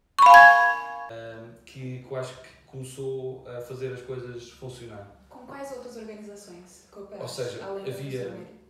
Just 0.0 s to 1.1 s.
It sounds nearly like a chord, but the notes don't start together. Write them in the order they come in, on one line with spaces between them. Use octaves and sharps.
C#6 B5 F5 G#5 G#6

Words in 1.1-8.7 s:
que, que eu acho que começou a fazer as coisas funcionar. Com quais outras organizações Ou seja, havia,